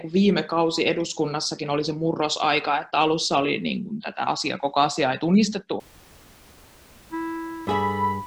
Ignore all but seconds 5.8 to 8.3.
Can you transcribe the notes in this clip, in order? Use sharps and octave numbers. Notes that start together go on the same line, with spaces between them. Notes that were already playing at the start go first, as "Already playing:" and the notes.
E4
G2 G#4 A4 E5 B5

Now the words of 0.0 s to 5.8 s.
kuin viime kausi eduskunnassakin oli se murrosaika, että alussa oli niin kuin tätä asiaa, koko asiaa ei tunnistettu